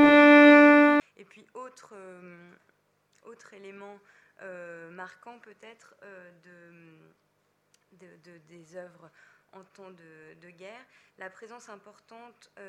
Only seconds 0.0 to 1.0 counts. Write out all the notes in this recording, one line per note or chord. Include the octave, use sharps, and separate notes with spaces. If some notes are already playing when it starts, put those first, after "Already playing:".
Already playing: D4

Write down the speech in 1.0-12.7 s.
Et puis autre, euh, autre élément marquant peut-être de, des œuvres en temps de, guerre, la présence importante